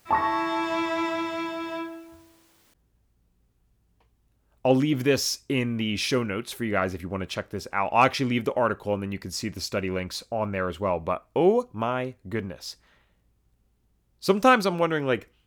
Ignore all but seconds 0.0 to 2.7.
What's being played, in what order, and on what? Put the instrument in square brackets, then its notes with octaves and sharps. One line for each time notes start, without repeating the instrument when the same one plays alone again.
[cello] E4 [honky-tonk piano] A5 C#6 A#6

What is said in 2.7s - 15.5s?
I'll leave this in the show notes for you guys if you want to check this out. I'll actually leave the article and then you can see the study links on there as well. But oh my goodness. Sometimes I'm wondering, like,